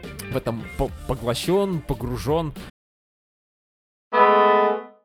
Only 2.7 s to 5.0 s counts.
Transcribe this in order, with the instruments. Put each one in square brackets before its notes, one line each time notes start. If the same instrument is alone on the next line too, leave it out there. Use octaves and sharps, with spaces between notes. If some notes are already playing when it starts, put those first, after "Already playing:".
[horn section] G#3 A3 B3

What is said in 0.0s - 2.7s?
в этом по- поглощен, погружен.